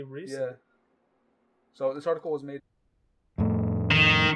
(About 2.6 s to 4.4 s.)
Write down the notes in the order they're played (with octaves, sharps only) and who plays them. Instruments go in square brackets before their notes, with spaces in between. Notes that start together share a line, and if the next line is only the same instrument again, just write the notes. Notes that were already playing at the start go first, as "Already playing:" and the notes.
[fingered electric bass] F2 A2 A3
[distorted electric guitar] D#3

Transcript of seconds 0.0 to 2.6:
recent. Yeah. So this article was made